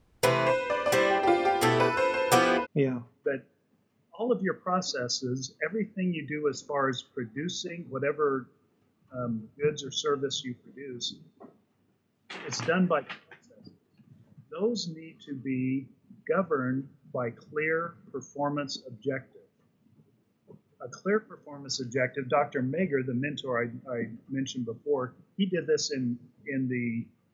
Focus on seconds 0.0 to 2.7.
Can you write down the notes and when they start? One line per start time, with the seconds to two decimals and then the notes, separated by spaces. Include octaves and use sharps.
0.23 C3 E3 A3 C4 B4
0.46 C5
0.70 D5
0.86 D5
0.92 G3 C4 E4 C5
1.10 G4
1.23 G4
1.27 F4
1.45 G4
1.61 B2 A3 E4 G4 A4
1.80 B4
1.97 C5
2.14 C5
2.32 F3 B3 E4 G4 B4